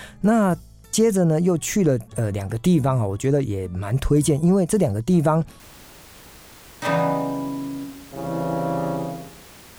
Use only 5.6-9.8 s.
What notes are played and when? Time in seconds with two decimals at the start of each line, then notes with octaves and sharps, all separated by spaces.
6.82 C#3 E3 F#3 G3 B3 D#4
8.13 C2 C#3 E3